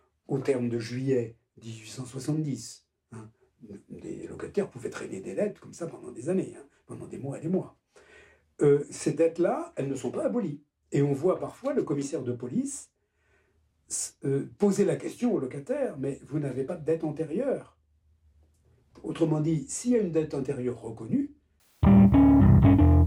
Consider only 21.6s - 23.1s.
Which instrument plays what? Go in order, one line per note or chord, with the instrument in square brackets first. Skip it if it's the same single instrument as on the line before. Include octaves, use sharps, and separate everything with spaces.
[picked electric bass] D1 G3
D1 C#4
E1 C2 G2
A#1 G2 C#4
E2 D4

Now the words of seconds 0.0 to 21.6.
au terme de juillet 1870, hein, les locataires pouvaient traîner des dettes comme ça pendant des années, hein, pendant des mois et des mois. Euh, ces dettes-là, elles ne sont pas abolies. Et on voit parfois le commissaire de police euh, poser la question au locataire, mais vous n'avez pas de dette antérieure Autrement dit, s'il y a une dette antérieure reconnue